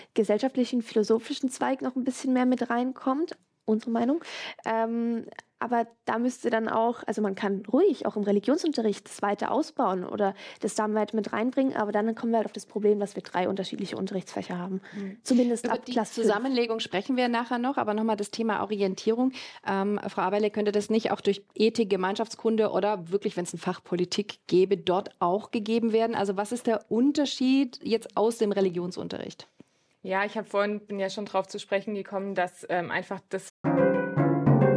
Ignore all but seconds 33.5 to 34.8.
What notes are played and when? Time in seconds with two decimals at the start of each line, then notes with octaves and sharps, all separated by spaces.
33.64 D#3 F3 C#4 D#4 F4
33.77 G3 B4 C5
33.94 B4
34.17 D3 E3 C#4 E4 F4
34.46 C#3 F#3 A3 A#3 C4 D4
34.61 G3 F#4 C5